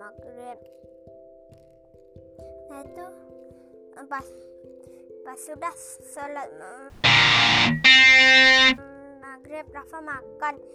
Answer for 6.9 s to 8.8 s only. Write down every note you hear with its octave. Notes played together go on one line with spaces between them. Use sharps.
A#2 D3
C4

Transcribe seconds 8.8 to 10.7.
maghrib Rafa makan.